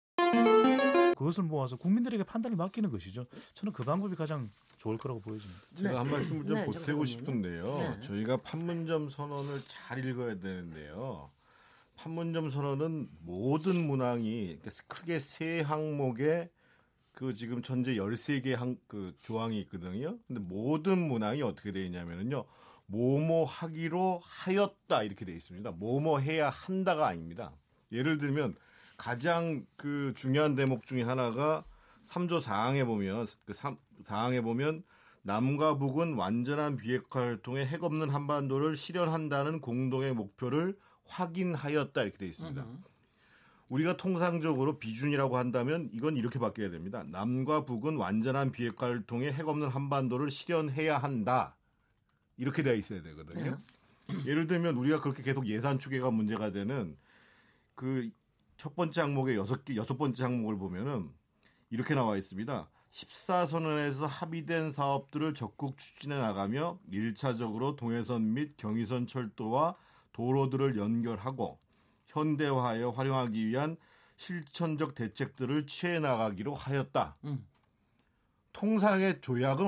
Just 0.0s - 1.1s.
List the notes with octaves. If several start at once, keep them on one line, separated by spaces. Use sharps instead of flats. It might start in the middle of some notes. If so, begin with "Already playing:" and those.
F4
A#3
A4
C4
C#5
F4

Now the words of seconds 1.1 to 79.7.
그것을 모아서 국민들에게 판단을 맡기는 것이죠. 저는 그 방법이 가장 좋을 거라고 보여집니다. 제가 네. 한 말씀을 좀 네, 보태고 싶은데요. 네. 저희가 판문점 선언을 잘 읽어야 되는데요. 판문점 선언은 모든 문항이 크게 세 항목에 그 지금 전제 13개 항, 그 조항이 있거든요. 근데 모든 문항이 어떻게 되어 있냐면은요. 뭐뭐 하기로 하였다 이렇게 되어 있습니다. 뭐뭐 해야 한다가 아닙니다. 예를 들면 가장 그 중요한 대목 중에 하나가 3조 4항에 보면 그 3, 4항에 보면 남과 북은 완전한 비핵화 활동에 핵 없는 한반도를 실현한다는 공동의 목표를 확인하였다 이렇게 되어 있습니다. 으흠. 우리가 통상적으로 비준이라고 한다면 이건 이렇게 바뀌어야 됩니다. 남과 북은 완전한 비핵화 활동에 핵 없는 한반도를 실현해야 한다. 이렇게 되어 있어야 되거든요. 네. 예를 들면 우리가 그렇게 계속 예산 추계가 문제가 되는 그첫 번째 항목의 여섯 개, 여섯 번째 항목을 보면은 이렇게 나와 있습니다. 14선언에서 합의된 사업들을 적극 추진해 나가며 1차적으로 동해선 및 경의선 철도와 도로들을 연결하고 현대화하여 활용하기 위한 실천적 대책들을 취해 나가기로 하였다. 음. 통상의 조약은